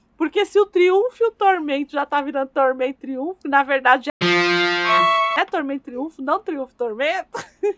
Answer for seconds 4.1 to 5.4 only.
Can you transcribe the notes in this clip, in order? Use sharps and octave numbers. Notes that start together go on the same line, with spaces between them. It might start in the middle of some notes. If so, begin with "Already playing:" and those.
F3
E5 C#6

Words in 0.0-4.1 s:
Porque se o triunfo e o tormento já tá virando tormento e triunfo, na verdade